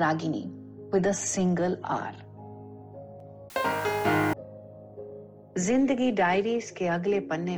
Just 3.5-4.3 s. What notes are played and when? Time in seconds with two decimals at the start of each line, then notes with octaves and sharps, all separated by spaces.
3.56 C5
3.64 G#1 A#4
3.85 G#4
4.05 G#2 D#3 F4